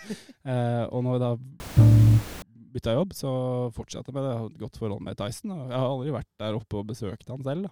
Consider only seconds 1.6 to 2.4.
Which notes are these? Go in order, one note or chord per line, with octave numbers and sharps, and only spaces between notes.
B1 A2 D4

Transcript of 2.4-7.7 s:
bytta jobb, så fortsatte jeg med det. Jeg har et godt forhold med Tyson. Og jeg har aldri vært der oppe og besøkt han selv.